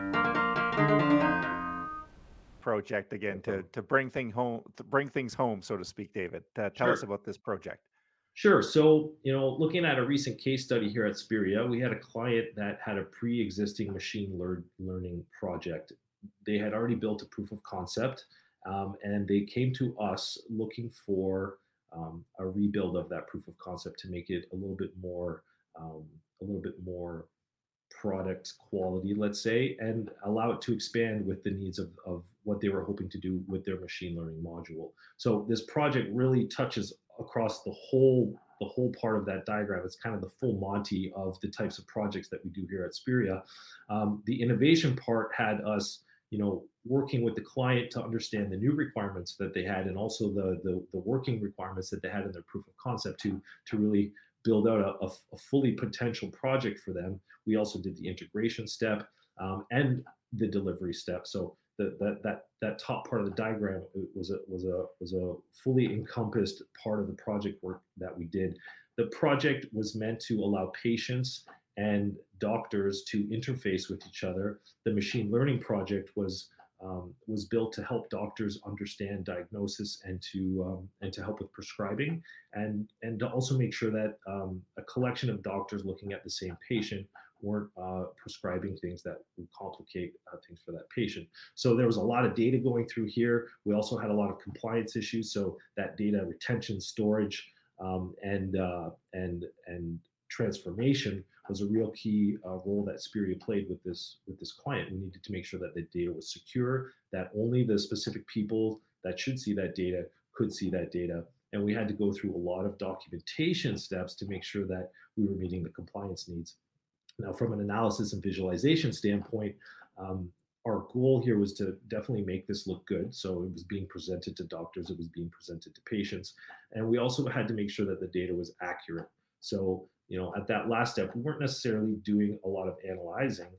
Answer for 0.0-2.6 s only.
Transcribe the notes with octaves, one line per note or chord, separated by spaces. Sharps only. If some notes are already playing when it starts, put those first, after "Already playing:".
Already playing: G2
F3 A#3
A#3
F3 A#3
F3 A#3
A#3
D3 G#3
G#3
F3 D4
D4
F2 D#4
F2